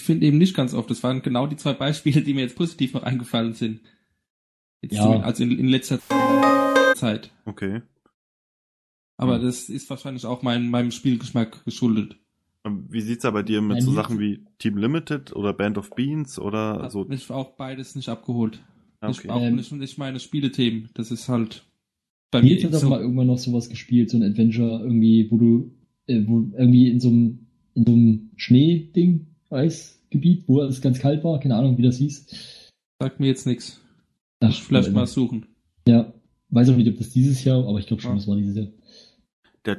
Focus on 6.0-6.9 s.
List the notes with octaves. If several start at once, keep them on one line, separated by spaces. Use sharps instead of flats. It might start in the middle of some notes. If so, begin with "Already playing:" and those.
C#4 C5
C4
C#4
D#5
C5